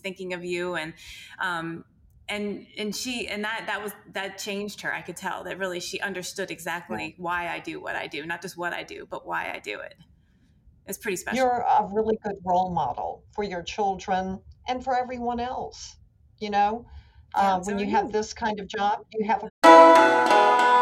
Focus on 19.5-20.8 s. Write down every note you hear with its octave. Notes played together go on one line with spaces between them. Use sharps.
C#4 E4 B4
B2
G#3 B3
B3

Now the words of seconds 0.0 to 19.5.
thinking of you, and um, and and she and that that was that changed her i could tell that really she understood exactly why i do what i do not just what i do but why i do it it's pretty special you're a really good role model for your children and for everyone else you know yeah, uh, when you, you have this kind of job you have a